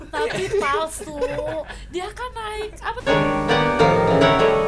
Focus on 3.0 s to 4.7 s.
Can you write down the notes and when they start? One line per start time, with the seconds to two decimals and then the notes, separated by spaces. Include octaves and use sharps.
3.06 D#3 G3 G#3 D4 C#5
3.48 A#3 B3 G4 D5 F#5 G#5
3.79 A2 D#3 F3 D#4 A#4 F5
4.07 C#3 E3
4.21 D#3 E4 A#4 C#5 F#5 G5
4.39 G3 A3 C#5 D#5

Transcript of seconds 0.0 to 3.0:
Tapi palsu. Dia kan naik apa